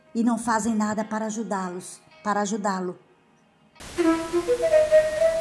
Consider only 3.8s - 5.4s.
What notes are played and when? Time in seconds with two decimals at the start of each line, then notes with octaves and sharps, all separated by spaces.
3.98 F4
4.03 E4
4.32 F4
4.48 B4
4.62 E5
4.71 D#5
4.91 D#5
5.16 D#5
5.20 E5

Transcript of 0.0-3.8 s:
e não fazem nada para ajudá-los, para ajudá-lo.